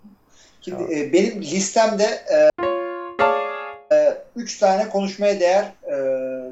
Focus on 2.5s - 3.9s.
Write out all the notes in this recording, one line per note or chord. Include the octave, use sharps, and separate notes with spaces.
F4 C#5
G#4 C#5 D5 F5 A5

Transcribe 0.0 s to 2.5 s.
Şimdi e, benim listemde